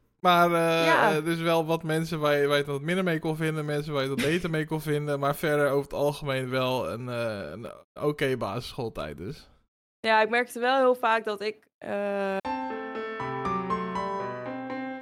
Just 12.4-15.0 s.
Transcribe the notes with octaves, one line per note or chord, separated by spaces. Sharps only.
C4 A5
A3
A3
C3 B5
F#3 D6
A3 C6
G3 B5
B2
C4
C4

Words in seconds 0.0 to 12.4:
Maar Ja. eh, dus wel wat mensen waar je, waar je het wat minder mee kon vinden, mensen waar je het wat beter mee kon vinden. Maar verder over het algemeen wel een, eh, een oké basisschooltijd dus. ja, ik merkte wel heel vaak dat ik